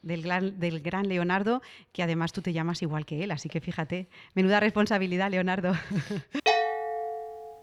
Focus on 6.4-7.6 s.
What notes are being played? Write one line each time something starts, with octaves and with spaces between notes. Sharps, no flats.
A4 F5 F#5 G#5